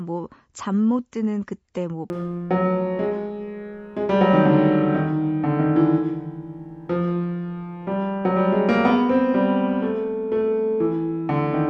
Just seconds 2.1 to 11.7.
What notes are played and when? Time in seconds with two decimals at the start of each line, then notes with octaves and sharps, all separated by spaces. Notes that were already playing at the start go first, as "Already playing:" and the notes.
Already playing: F3
2.51 F#3
2.99 G#3
3.97 G#3
4.09 G3
4.21 F#3
4.33 D#3
4.45 D3
4.94 D#3
5.44 D3
5.59 D#3
5.76 E3
6.89 F3
7.87 G3
8.25 F#3
8.36 G3
8.52 G#3
8.69 A#3
8.85 B3
9.09 C4
9.34 G3
9.82 A3
10.32 A3
10.80 E3
11.29 D3
11.53 D#3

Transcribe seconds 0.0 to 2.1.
뭐, 잠못 드는 그때 뭐,